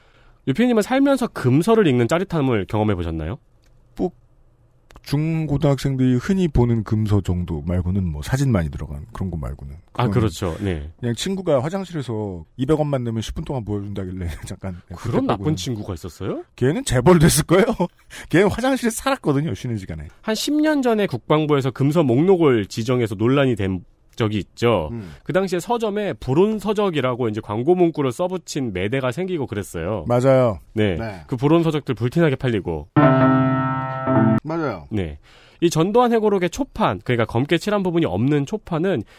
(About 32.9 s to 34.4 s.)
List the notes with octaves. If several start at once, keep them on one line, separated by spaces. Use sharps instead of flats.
D3
C3
C3
C3
A2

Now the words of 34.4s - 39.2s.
맞아요. 네. 이 전두환 해고록의 초판, 그러니까 검게 칠한 부분이 없는 초판은